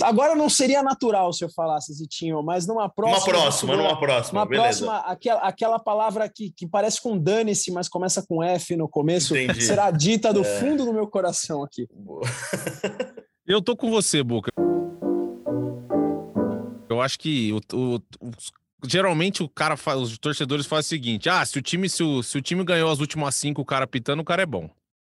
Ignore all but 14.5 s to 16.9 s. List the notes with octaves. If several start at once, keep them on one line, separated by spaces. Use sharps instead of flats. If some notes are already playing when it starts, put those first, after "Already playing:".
E3 G3 D4 F4
G3 B3 D4 F4
B2 B3 D4
E3 A3 D4 G4
A2 G3 B3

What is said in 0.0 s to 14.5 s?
Agora não seria natural se eu falasse Zitinho, mas numa próxima. Uma próxima, numa próxima. Uma beleza. próxima, aquela, aquela palavra que, que parece com dane-se, mas começa com F no começo, Entendi. será dita do é... fundo do meu coração aqui. eu tô com você, Boca.